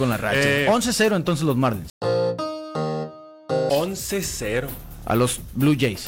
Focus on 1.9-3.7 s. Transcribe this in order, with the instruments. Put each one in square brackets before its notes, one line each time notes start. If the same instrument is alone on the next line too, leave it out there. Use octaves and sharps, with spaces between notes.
[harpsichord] A#1 A#2 F3
D#4
D#2 D#3
C3 D#3